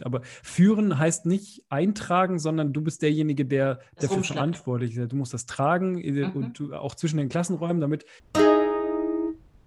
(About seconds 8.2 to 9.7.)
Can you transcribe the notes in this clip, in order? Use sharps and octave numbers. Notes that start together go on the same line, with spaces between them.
D#4 E4 G#4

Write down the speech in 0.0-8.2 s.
Aber führen heißt nicht eintragen, sondern du bist derjenige, der dafür verantwortlich ist. Du musst das tragen äh, mhm. und du, auch zwischen den Klassenräumen, damit